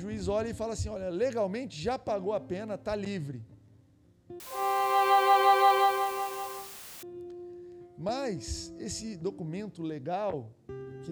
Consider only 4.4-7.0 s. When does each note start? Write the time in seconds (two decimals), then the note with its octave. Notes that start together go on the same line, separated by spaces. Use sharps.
4.52 G4 C5